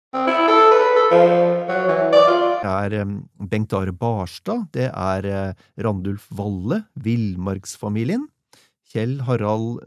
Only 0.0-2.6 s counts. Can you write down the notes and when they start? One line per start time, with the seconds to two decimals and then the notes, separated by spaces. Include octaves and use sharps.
0.14 C4
0.27 E4
0.48 A4
0.71 B4
0.96 A4
1.11 F3
1.69 F#3
1.89 E3
2.12 D5
2.27 F4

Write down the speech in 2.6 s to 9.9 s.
er um, Bengt Are Barstad, det er uh, Randulf Valle, Villmarksfamilien, Kjell Harald